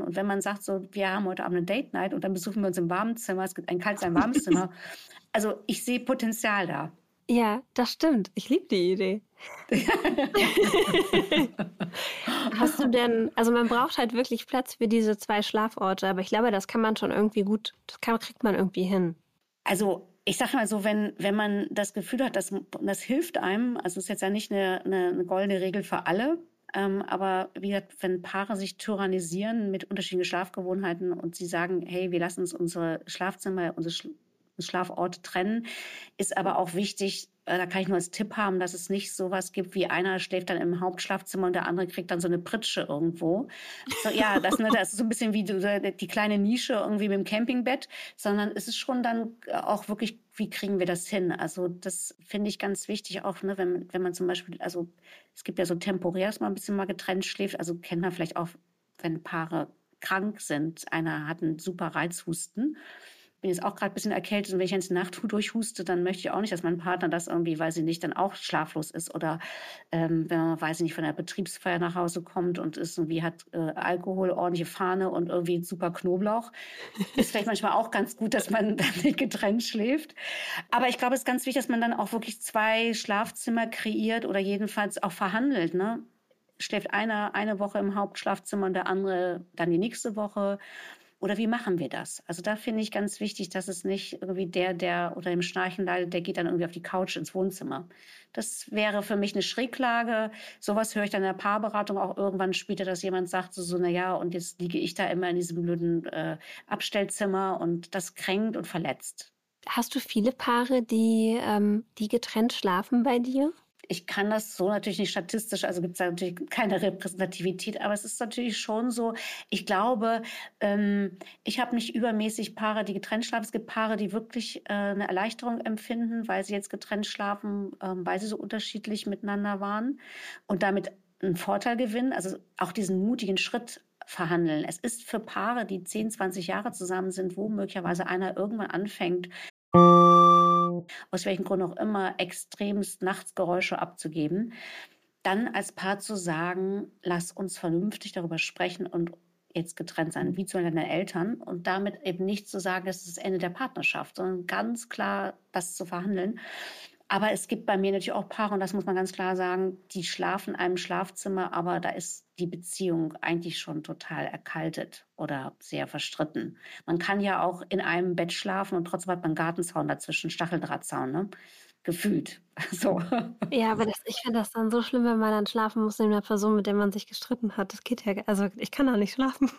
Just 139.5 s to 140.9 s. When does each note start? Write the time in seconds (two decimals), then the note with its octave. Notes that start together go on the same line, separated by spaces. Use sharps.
139.74 F3 D6